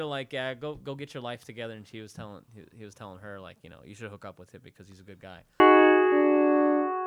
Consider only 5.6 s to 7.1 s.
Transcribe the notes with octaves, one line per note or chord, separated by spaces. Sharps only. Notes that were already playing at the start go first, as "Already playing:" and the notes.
Already playing: D#4 F#4 G#4
D4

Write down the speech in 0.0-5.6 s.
to like, yeah, go go get your life together. And she was telling he, he was telling her like, you know, you should hook up with him because he's a good guy.